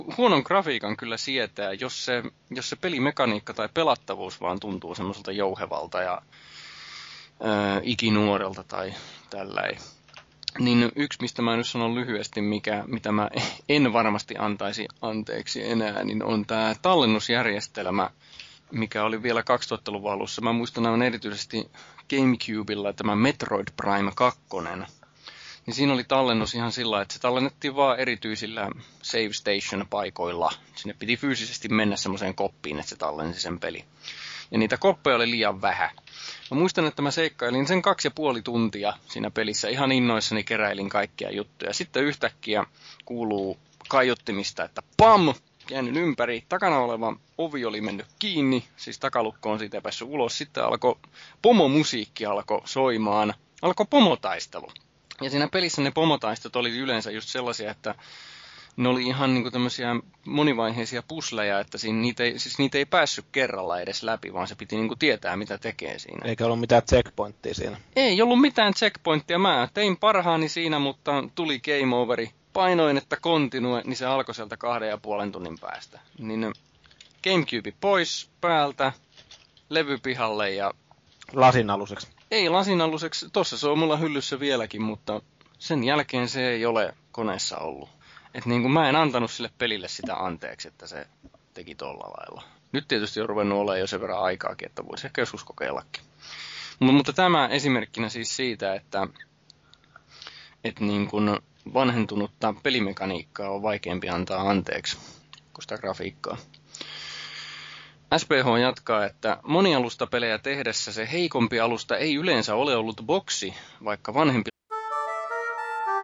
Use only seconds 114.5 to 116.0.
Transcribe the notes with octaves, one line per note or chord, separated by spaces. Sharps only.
A4
D5
E5
A#4
A5
G4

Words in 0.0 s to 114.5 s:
huonon grafiikan kyllä sietää, jos se, jos se pelimekaniikka tai pelattavuus vaan tuntuu semmoiselta jouhevalta ja ää, ikinuorelta tai tälläin. Niin yksi, mistä mä nyt sanon lyhyesti, mikä, mitä mä en varmasti antaisi anteeksi enää, niin on tämä tallennusjärjestelmä, mikä oli vielä 2000-luvun alussa. Mä muistan aivan erityisesti Gamecubella tämä Metroid Prime 2. Niin siinä oli tallennus ihan sillä, että se tallennettiin vaan erityisillä save station paikoilla. Sinne piti fyysisesti mennä semmoiseen koppiin, että se tallensi sen peli. Ja niitä koppeja oli liian vähän. Mä muistan, että mä seikkailin sen kaksi ja puoli tuntia siinä pelissä. Ihan innoissani keräilin kaikkia juttuja. Sitten yhtäkkiä kuuluu kaiuttimista, että PAM! Käännyn ympäri. Takana oleva ovi oli mennyt kiinni, siis takalukko on siitä päässyt ulos. Sitten alkoi pomomusiikki alkoi soimaan. Alkoi pomotaistelu. Ja siinä pelissä ne pomotaistot oli yleensä just sellaisia, että ne oli ihan niin tämmöisiä monivaiheisia pusleja, että siinä niitä ei, siis niitä ei päässyt kerralla edes läpi, vaan se piti niin tietää, mitä tekee siinä. Eikä ollut mitään checkpointtia siinä. Ei ollut mitään checkpointtia. Mä tein parhaani siinä, mutta tuli game overi. Painoin, että continue, niin se alkoi sieltä kahden ja puolen tunnin päästä. Niin Gamecube pois päältä, levy pihalle ja... Lasin aluseksi. Ei lasin aluseksi. Tossa se on mulla hyllyssä vieläkin, mutta sen jälkeen se ei ole koneessa ollut. Et niin kuin mä en antanut sille pelille sitä anteeksi, että se teki tolla lailla. Nyt tietysti on ruvennut olemaan jo sen verran aikaakin, että voisi ehkä joskus kokeillakin. Mutta, mutta tämä esimerkkinä siis siitä, että, että niin kuin vanhentunutta pelimekaniikkaa on vaikeampi antaa anteeksi kuin sitä grafiikkaa. SPH jatkaa, että monialustapelejä tehdessä se heikompi alusta ei yleensä ole ollut boksi, vaikka vanhempi